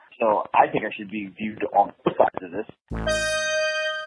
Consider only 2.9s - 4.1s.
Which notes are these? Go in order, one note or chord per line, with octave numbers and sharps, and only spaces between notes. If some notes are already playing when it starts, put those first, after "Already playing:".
A1
D#5 G6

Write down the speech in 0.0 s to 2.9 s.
so I think I should be viewed on both sides of this.